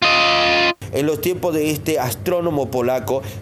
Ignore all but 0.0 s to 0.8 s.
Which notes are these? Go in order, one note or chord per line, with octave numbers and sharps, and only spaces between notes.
F4 D#5